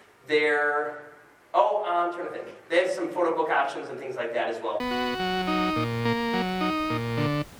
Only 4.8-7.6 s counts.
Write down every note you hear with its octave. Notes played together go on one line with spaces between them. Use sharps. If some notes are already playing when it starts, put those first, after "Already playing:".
Already playing: B3
F#4
F#3
D#4
A#2
A#3
F#3
D#4
A#2
D3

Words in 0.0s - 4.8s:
there, oh, I'm trying to think. There's some photo book options and things like that as well.